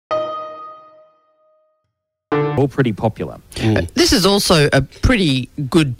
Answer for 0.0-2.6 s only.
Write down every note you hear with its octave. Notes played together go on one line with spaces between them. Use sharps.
D#5
D3